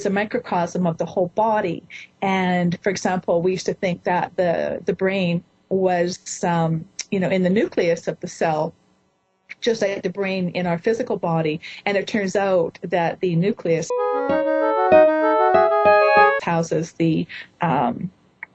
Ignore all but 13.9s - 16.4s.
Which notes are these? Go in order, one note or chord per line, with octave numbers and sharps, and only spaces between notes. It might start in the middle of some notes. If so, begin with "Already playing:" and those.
Already playing: B4
G#4
C#4
D#4 C#5
D#4
A4
F#4
D#4 D#5
D#4
A4
F#4
G#4 E5
G#4
D#5 G#5
C#5
G#4 A4